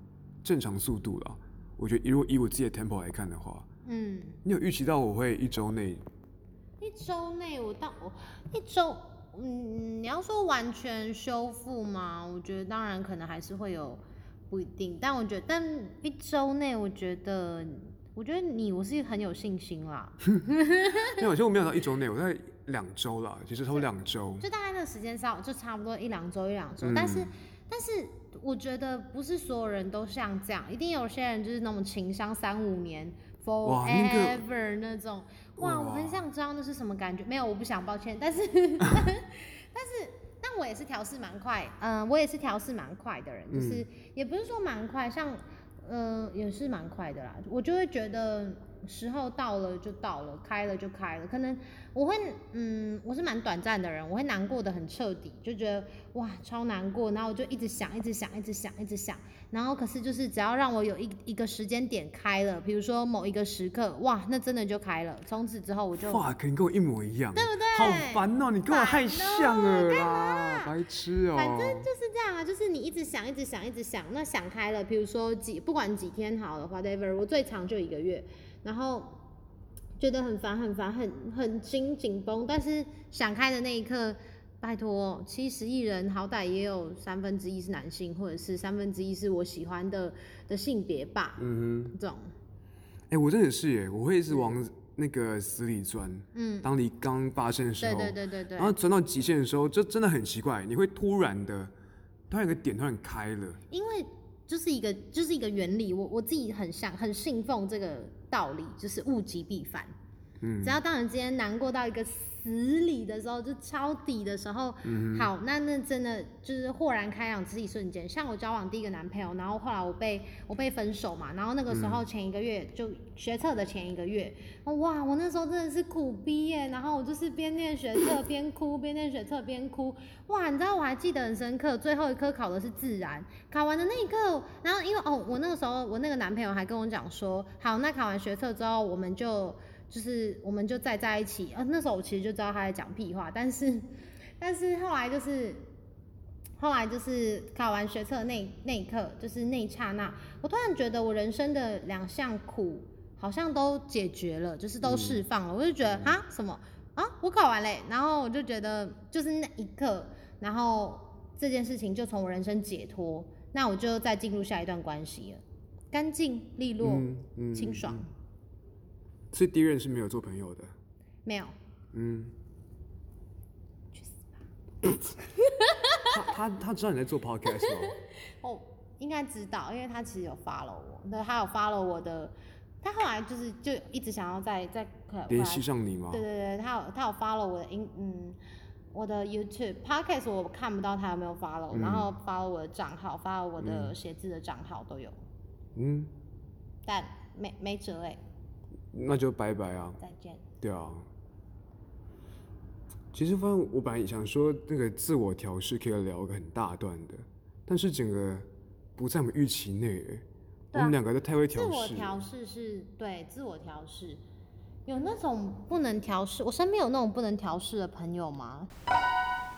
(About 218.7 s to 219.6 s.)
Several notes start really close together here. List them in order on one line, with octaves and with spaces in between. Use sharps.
B5 F#5 A#5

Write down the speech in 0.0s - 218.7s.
正常速度了。我觉得如果以我自己的 tempo 来看的话，嗯，你有预期到我会一周内？一周内，我到我一周，嗯，你要说完全修复吗？我觉得当然可能还是会有。不一定，但我觉得，但一周内，我觉得，我觉得你，我是很有信心啦。没有，其实我没有到一周内，我在两周了，其实差不多两周，就大概那个时间上，就差不多一两周，一两周。但是，但是，我觉得不是所有人都像这样，一定有些人就是那种情商三五年，forever 那种。哇，我很想知道那是什么感觉。没有，我不想，抱歉。但是，但是。但我也是调试蛮快，嗯，我也是调试蛮快的人，就是也不是说蛮快，像，呃，也是蛮快的啦，我就会觉得。时候到了就到了，开了就开了。可能我会，嗯，我是蛮短暂的人，我会难过的很彻底，就觉得哇超难过，然后我就一直想，一直想，一直想，一直想。然后可是就是只要让我有一一个时间点开了，比如说某一个时刻，哇，那真的就开了。从此之后我就哇，肯定跟我一模一样，对不对？好烦哦，你跟我太像了啦，白痴哦。反正就是这样啊，就是你一直想，一直想，一直想，那想开了，比如说几不管几天好了，whatever，我最长就一个月。然然后觉得很烦很烦，很很紧紧绷，但是想开的那一刻。拜托，七十亿人好歹也有三分之一是男性，或者是三分之一是我喜欢的的性别吧。嗯哼，这种。哎，我真的是耶，我会一直往那个死里钻。嗯，当你刚发生的时候，对对对对对，然后钻到极限的时候，就真的很奇怪，你会突然的，突然一个点突然开了。因为就是一个就是一个原理，我我自己很像很信奉这个道理，就是物极必反。嗯，只要当你今天难过到一个。死里的时候，就抄底的时候，好，那那真的就是豁然开朗，是一瞬间。像我交往第一个男朋友，然后后来我被我被分手嘛，然后那个时候前一个月就学测的前一个月，哇，我那时候真的是苦逼耶，然后我就是边念学测边哭，边念学测边哭，哇，你知道我还记得很深刻，最后一科考的是自然，考完的那一刻，然后因为哦，我那个时候我那个男朋友还跟我讲说，好，那考完学测之后我们就。就是我们就再在一起，呃，那时候我其实就知道他在讲屁话，但是，但是后来就是，后来就是考完学测那那一刻，就是那一刹那，我突然觉得我人生的两项苦好像都解决了，就是都释放了，我就觉得啊什么？啊，我考完嘞，然后我就觉得就是那一刻，然后这件事情就从我人生解脱，那我就再进入下一段关系了，干净利落，清爽。所以第一任是没有做朋友的，没有。嗯，去死吧！他他他知道你在做 podcast 吗？哦，应该知道，因为他其实有 follow 我，那，他有 follow 我的。他后来就是就一直想要再再联系上你吗？对对对，他有他有 follow 我的 in 嗯 我的 YouTube podcast，我看不到他有没有 follow，然后 follow 我的账号，follow 我的写字的账号都有。嗯，但没没辙哎。那就拜拜啊！再见。对啊，其实发现我本来也想说那个自我调试可以聊一个很大段的，但是整个不在我们预期内。我们两个都太会调试。自我调试是对自我调试，有那种不能调试。我身边有那种不能调试的朋友吗？